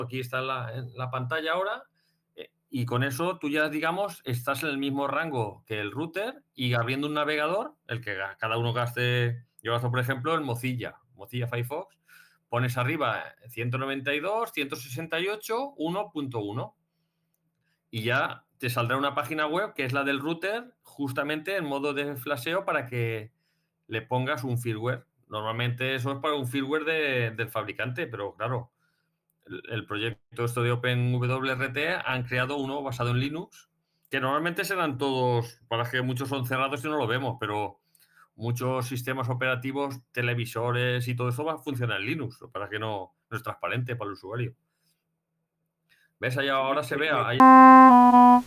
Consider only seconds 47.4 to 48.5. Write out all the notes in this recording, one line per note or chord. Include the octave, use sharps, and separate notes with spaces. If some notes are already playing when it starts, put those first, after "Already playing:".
Already playing: C4
B3
B3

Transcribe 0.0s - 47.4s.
Aquí está en la, pantalla ahora. Y con eso tú ya, digamos, estás en el mismo rango que el router y abriendo un navegador, el que cada uno gaste. Yo gasto, por ejemplo, el Mozilla, Mozilla Firefox pones arriba 192, 168, 1.1 y ya te saldrá una página web que es la del router justamente en modo de flasheo para que le pongas un firmware. Normalmente eso es para un firmware del fabricante, pero claro, el, proyecto esto de OpenWRT han creado uno basado en Linux, que normalmente serán todos, para que muchos son cerrados y no lo vemos, pero muchos sistemas operativos, televisores y todo eso va a funcionar en Linux, para que no, es transparente para el usuario. ¿Ves? Allá ahora se ve, ahí